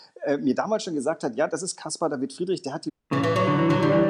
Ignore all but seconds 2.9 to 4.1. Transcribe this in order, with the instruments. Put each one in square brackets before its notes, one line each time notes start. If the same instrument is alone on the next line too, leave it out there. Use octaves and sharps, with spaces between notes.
[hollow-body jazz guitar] C#3 [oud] E3
[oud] E3
F#3
[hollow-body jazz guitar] D3
E3
[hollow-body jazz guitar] D3 [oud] F#3
[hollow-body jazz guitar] D3 [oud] G3
[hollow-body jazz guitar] E3